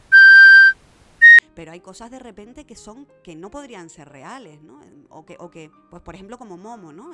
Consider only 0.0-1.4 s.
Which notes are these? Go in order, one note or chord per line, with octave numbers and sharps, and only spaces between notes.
G6
A#6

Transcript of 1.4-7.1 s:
Pero hay cosas de repente que son que no podrían ser reales, ¿no? O que, o que pues por ejemplo como Momo, ¿no?